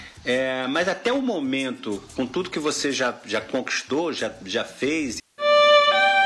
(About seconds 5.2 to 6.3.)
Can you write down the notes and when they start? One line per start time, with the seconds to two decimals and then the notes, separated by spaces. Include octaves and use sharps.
5.41 D5
5.93 G5